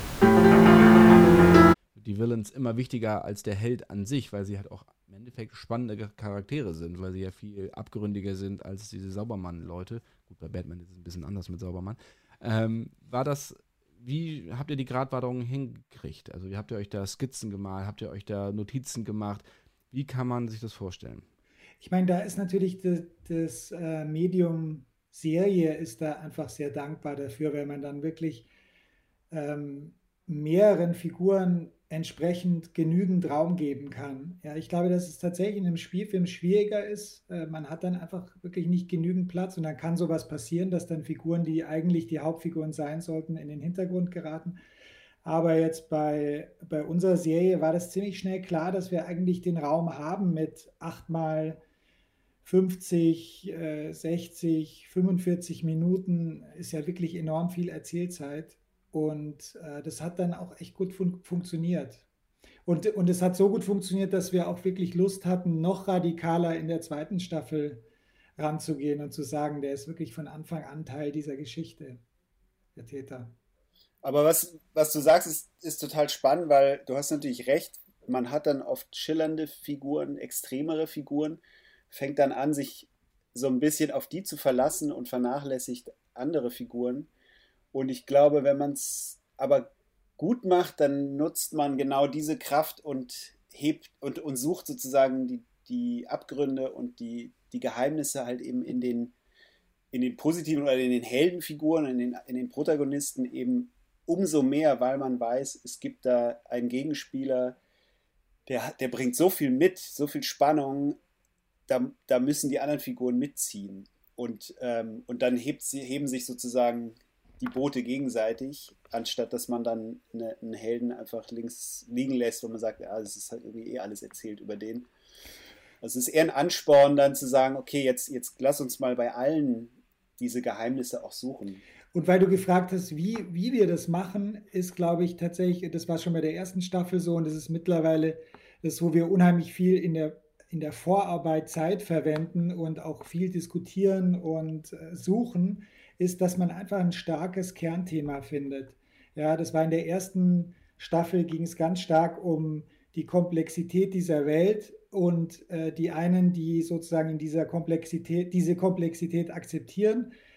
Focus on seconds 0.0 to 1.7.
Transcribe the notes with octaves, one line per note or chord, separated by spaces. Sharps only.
A2 G4
F3
G4
A1
A1 F4
A2
F3
F2
E3
F1
E4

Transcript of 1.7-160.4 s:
die Villains immer wichtiger als der Held an sich, weil sie halt auch im Endeffekt spannende Charaktere sind, weil sie ja viel abgründiger sind als diese Saubermann-Leute. Gut, bei Batman ist es ein bisschen anders mit Saubermann. Ähm, war das, wie habt ihr die Gratwanderung hingekriegt? Also, wie habt ihr euch da Skizzen gemalt? Habt ihr euch da Notizen gemacht? Wie kann man sich das vorstellen? Ich meine, da ist natürlich das, das äh, Medium Serie ist da einfach sehr dankbar dafür, weil man dann wirklich ähm, mehreren Figuren entsprechend genügend Raum geben kann. Ja, ich glaube, dass es tatsächlich in einem Spielfilm schwieriger ist. Äh, man hat dann einfach wirklich nicht genügend Platz und dann kann sowas passieren, dass dann Figuren, die eigentlich die Hauptfiguren sein sollten, in den Hintergrund geraten. Aber jetzt bei, bei unserer Serie war das ziemlich schnell klar, dass wir eigentlich den Raum haben mit achtmal 50, äh, 60, 45 Minuten. Ist ja wirklich enorm viel Erzählzeit. Und äh, das hat dann auch echt gut fun funktioniert. Und, und es hat so gut funktioniert, dass wir auch wirklich Lust hatten, noch radikaler in der zweiten Staffel ranzugehen und zu sagen, der ist wirklich von Anfang an Teil dieser Geschichte, der Täter. Aber was, was du sagst, ist, ist total spannend, weil du hast natürlich recht, man hat dann oft schillernde Figuren, extremere Figuren, fängt dann an, sich so ein bisschen auf die zu verlassen und vernachlässigt andere Figuren. Und ich glaube, wenn man es aber gut macht, dann nutzt man genau diese Kraft und hebt und, und sucht sozusagen die, die Abgründe und die, die Geheimnisse halt eben in den, in den positiven oder in den Heldenfiguren, in den, in den Protagonisten eben umso mehr, weil man weiß, es gibt da einen Gegenspieler, der, der bringt so viel mit, so viel Spannung, da, da müssen die anderen Figuren mitziehen. Und, ähm, und dann hebt sie, heben sich sozusagen die Boote gegenseitig, anstatt dass man dann eine, einen Helden einfach links liegen lässt, wo man sagt, ja, es ist halt irgendwie eh alles erzählt über den. Also es ist eher ein Ansporn, dann zu sagen, okay, jetzt, jetzt lass uns mal bei allen diese Geheimnisse auch suchen. Und weil du gefragt hast, wie, wie wir das machen, ist, glaube ich, tatsächlich, das war schon bei der ersten Staffel so und das ist mittlerweile das, wo wir unheimlich viel in der, in der Vorarbeit Zeit verwenden und auch viel diskutieren und äh, suchen, ist, dass man einfach ein starkes Kernthema findet. Ja, das war in der ersten Staffel ging es ganz stark um die Komplexität dieser Welt und äh, die einen, die sozusagen in dieser Komplexität, diese Komplexität akzeptieren,